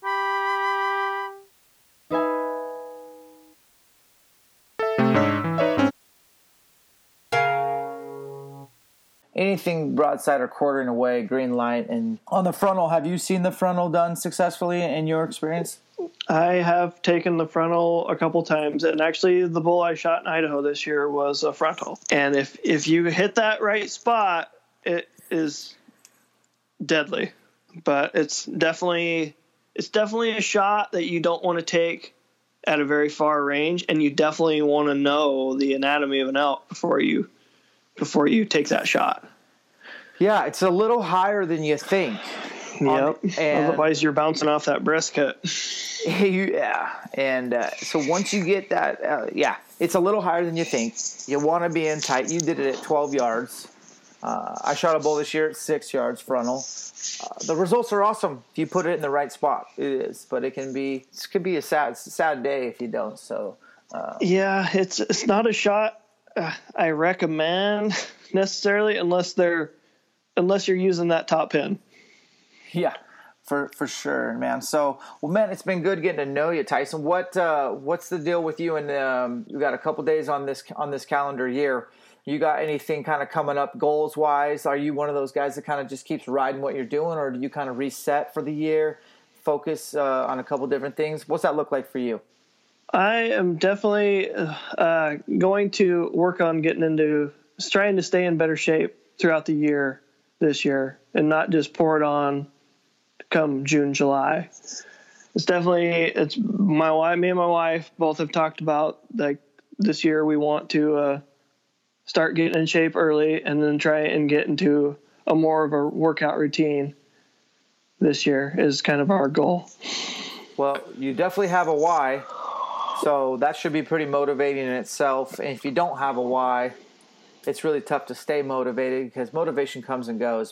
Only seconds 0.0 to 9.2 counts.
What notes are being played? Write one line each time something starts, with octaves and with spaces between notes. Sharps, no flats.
G4 B5
D#4 B4 E5 G#5
A4 E5
C3 A3 A4 G5
G#2 D4 C#5 D#5 E6 B6
E3
D#4 B4 C#5 D5 E5
G#2 C4 C#4
C#3 A#4 F5 G#5